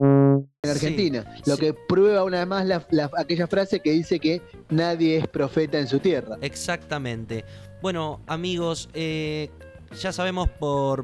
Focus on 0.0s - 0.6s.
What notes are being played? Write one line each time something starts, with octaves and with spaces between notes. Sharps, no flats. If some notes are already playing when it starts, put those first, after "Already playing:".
Already playing: C#3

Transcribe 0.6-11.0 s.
en Argentina. lo que prueba una vez más la, aquella frase que dice que nadie es profeta en su tierra. Exactamente. Bueno, amigos, eh, ya sabemos por,